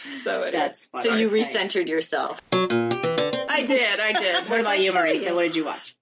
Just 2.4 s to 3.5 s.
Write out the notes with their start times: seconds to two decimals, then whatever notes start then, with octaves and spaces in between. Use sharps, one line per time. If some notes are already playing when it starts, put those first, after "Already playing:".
2.52 F#3
2.70 A#2
2.91 G4
3.03 E3
3.18 D3
3.33 C4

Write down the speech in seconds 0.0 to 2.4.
So anyway. That's funny. So you Nice. recentered yourself.